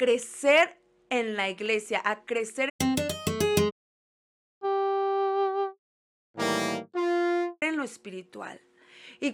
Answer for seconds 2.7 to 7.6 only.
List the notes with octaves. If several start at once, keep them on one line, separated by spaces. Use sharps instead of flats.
C4
D4
D#5
A3
G#4
G#3
G4
A2 D#3 E3 G3 A#3
F4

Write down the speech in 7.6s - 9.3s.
en lo espiritual. ¿Y